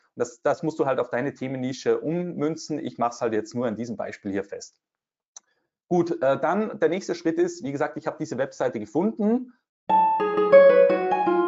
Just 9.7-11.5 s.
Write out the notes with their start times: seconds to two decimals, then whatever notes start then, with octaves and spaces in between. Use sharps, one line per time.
9.89 A5
10.20 G#4
10.37 G#4
10.52 C#5
10.69 B4
10.89 F#4
11.11 G#5
11.26 F4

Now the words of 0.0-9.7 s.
Das, das musst du halt auf deine Themennische ummünzen. Ich mache es halt jetzt nur an diesem Beispiel hier fest. Gut, äh, dann der nächste Schritt ist, wie gesagt, ich habe diese Webseite gefunden,